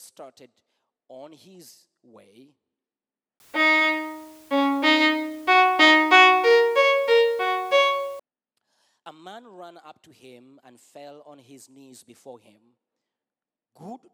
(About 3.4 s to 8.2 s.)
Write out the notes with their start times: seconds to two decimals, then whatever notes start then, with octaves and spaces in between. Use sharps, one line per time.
3.55 D#4
4.51 C#4
4.83 D#4
5.48 F#4
5.79 D#4
6.11 F#4
6.44 A#4
6.76 C#5
7.08 A#4
7.39 F#4
7.72 C#5